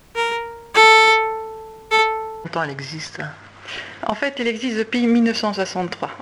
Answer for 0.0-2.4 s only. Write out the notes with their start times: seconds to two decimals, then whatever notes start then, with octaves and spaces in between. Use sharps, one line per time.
0.16 A#4
0.74 A4
1.91 A4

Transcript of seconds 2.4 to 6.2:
de temps elle existe? En fait, elle existe depuis 1963,